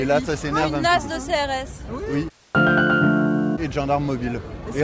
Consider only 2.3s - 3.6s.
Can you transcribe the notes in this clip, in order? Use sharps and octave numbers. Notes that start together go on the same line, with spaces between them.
D3 F3 A3 F6
G6
F#6
F6
D3 F3 A3